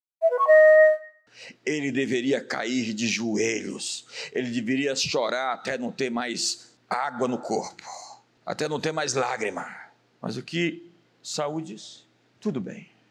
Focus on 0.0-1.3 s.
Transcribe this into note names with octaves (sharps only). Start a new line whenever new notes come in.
E5
B4
C#6
D#5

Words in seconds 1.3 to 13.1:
Ele deveria cair de joelhos, ele deveria chorar até não ter mais água no corpo até não ter mais lágrima. Mas o que Saúl disse? Tudo bem,